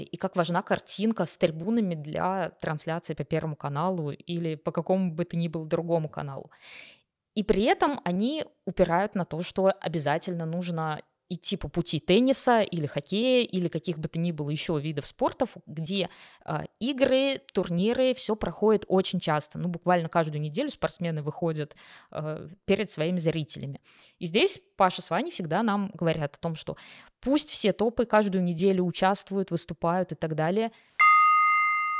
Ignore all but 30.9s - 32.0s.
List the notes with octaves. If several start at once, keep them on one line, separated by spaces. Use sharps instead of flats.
D#6 C7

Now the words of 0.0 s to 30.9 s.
и как важна картинка с трибунами для трансляции по Первому каналу или по какому бы то ни было другому каналу. И при этом они упирают на то, что обязательно нужно идти по пути тенниса или хоккея или каких бы то ни было еще видов спортов, где э, игры, турниры, все проходит очень часто. Ну, буквально каждую неделю спортсмены выходят э, перед своими зрителями. И здесь Паша с Ваней всегда нам говорят о том, что пусть все топы каждую неделю участвуют, выступают и так далее.